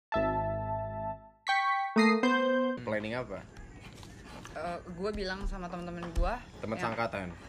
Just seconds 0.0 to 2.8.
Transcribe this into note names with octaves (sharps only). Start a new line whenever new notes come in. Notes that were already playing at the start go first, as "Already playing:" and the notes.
G#1 E5 A5
G5 C#6 B6
A3 A#3 D#6 A#6 C7
B3 C5 G6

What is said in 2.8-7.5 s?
Planning apa? gue Eh, bilang sama teman-teman gue Teman sangkatan.